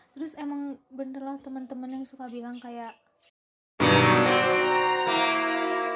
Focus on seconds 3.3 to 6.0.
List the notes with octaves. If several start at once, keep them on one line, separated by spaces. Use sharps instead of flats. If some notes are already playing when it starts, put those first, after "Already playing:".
G2 B2 D#3 F#3 D5 C#7
C4 F#4
A#5
A#3 E4